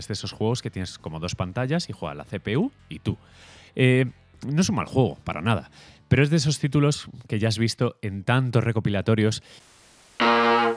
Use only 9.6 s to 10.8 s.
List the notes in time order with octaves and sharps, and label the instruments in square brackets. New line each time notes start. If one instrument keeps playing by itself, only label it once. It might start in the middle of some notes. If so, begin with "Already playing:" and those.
[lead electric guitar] A#2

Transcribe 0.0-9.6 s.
Es de esos juegos que tienes como dos pantallas y juega la CPU y tú. Eh, no es un mal juego, para nada. Pero es de esos títulos que ya has visto en tantos recopilatorios